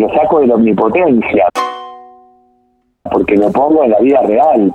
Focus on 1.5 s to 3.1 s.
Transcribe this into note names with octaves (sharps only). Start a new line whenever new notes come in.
B3 F#4 D5 C6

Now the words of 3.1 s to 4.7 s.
porque lo pongo en la vida real,